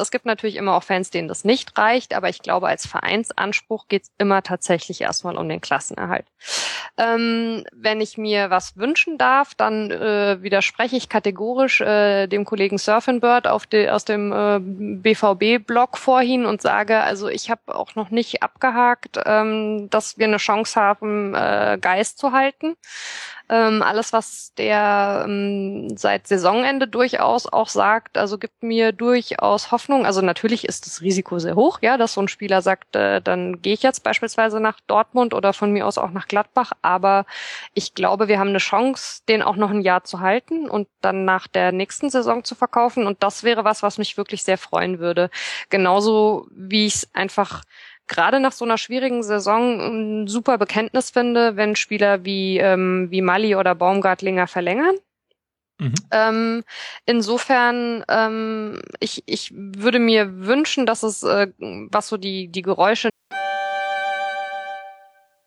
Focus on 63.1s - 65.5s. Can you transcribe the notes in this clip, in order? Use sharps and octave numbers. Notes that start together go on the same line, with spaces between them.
D5 G5